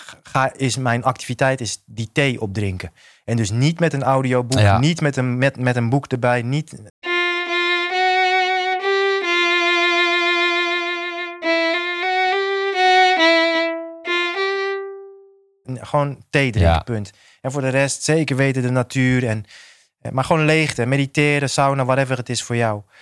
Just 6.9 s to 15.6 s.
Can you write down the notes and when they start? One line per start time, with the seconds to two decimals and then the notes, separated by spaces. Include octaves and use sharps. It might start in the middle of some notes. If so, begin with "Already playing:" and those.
7.05 F4
7.49 F4
7.93 F#4
8.81 G4
9.25 F4
11.44 E4
11.73 F4
12.03 F#4
12.32 G4
12.76 F#4
13.19 E4
14.07 F4
14.37 G4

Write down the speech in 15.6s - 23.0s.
gewoon thee drinken, Ja. punt. En voor de rest zeker weten de natuur en eh, maar gewoon leegte, mediteren, sauna, whatever het is voor jou.